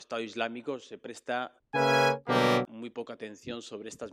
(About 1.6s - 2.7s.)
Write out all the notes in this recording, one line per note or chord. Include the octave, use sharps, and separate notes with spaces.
C#3 A#3 C#4 B4 E5 G#5
B2 D3 F#3 G3 A#3 G4